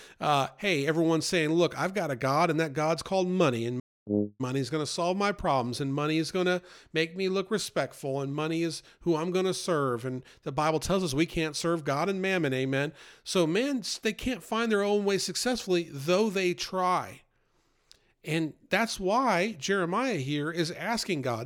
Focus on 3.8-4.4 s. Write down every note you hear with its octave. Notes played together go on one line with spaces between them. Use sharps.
G#2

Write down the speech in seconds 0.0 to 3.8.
Uh, hey, everyone's saying, look, I've got a God, and that God's called money, and